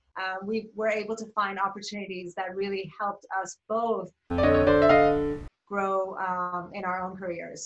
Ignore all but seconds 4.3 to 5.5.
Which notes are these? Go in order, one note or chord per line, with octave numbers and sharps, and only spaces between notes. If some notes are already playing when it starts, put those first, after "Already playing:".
Already playing: F2
D5
D3 C#5 D#5
C#5
D3 C5 D5
E5
D3 D#5 F5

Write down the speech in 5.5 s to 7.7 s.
grow um, in our own careers.